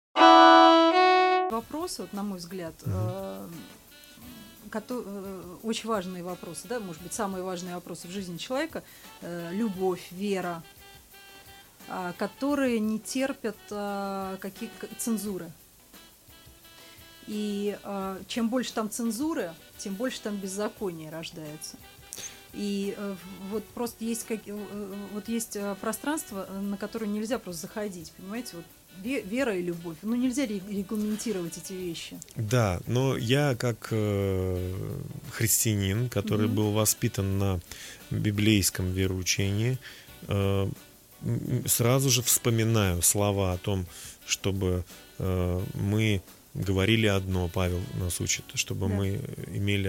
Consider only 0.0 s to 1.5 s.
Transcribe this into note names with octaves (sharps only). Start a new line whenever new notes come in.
D4 E4 F#4 B4 F#5
F#4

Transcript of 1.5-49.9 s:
вопросы, вот, на мой взгляд, э, кото- э, очень важные вопросы, да, может быть, самые важные вопросы в жизни человека, э, любовь, вера, которые не терпят а, какие к- цензуры. И а, чем больше там цензуры, тем больше там беззакония рождается. И э, вот просто есть, как, э, вот есть э, пространство, э, на которое нельзя просто заходить, понимаете? Вот ве- вера и любовь. Ну, нельзя ре- регламентировать эти вещи. Да, но я как э, христианин, который Мгм. был воспитан на библейском вероучении, э, сразу же вспоминаю слова о том, чтобы э, мы говорили одно, Павел нас учит, чтобы Да. мы имели